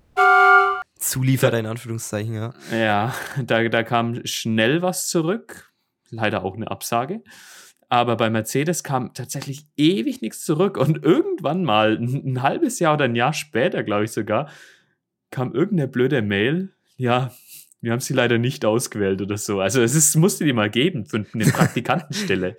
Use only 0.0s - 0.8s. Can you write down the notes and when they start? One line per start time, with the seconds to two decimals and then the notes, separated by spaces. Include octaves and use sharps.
0.18 G4 F#5 C6 D6 F6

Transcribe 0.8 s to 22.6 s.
Zulieferer in Anführungszeichen, ja. Ja, da, da kam schnell was zurück. Leider auch eine Absage. Aber bei Mercedes kam tatsächlich ewig nichts zurück. Und irgendwann mal, ein, ein halbes Jahr oder ein Jahr später, glaube ich sogar, kam irgendeine blöde Mail. Ja, wir haben sie leider nicht ausgewählt oder so. Also es ist, musste die mal geben für eine Praktikantenstelle.